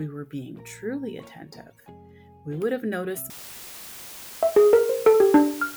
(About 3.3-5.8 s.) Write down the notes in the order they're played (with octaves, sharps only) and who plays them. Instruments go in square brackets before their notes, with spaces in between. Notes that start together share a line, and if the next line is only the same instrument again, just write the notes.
[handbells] E5
G#4
A#4
C5
A4
G4
D4
F6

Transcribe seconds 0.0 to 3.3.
we were being truly attentive, we would have noticed